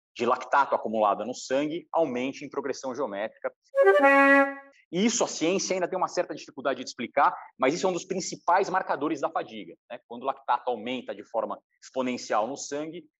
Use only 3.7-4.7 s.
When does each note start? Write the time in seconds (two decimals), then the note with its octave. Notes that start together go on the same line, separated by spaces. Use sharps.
3.75 C#5
3.83 G4
3.92 D5
4.00 C#4